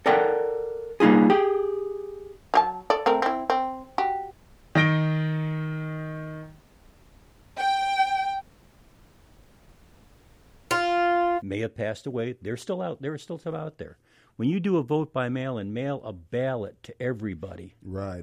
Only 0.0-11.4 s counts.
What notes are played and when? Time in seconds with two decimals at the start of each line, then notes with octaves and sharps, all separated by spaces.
0.06 A4 A#4 D5 F#5 G5
1.00 G3 A#3 D#4 F4 G#4
1.30 G4 G#4 G5
2.54 F#3 G4 A5
2.90 A4 D5
3.06 A3 C4 A#4
3.22 C4 E4
3.50 C4
3.98 F#4 G4
4.75 D#3 D#4 A#6 D7 G7
7.59 G5
10.71 F4